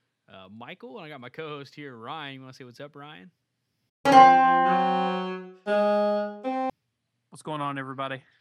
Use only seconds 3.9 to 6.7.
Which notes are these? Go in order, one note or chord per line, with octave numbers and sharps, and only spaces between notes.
C#4
F3 C4
F3
F#3
G#3
C4